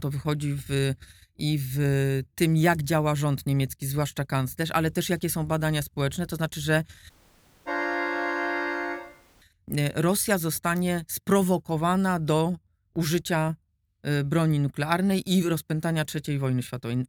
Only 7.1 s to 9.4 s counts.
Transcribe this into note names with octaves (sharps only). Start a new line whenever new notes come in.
D4 F4 C5 C#5 F5 A#5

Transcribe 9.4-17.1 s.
y, Rosja zostanie sprowokowana do użycia y, broni nuklearnej i rozpętania III wojny światowej.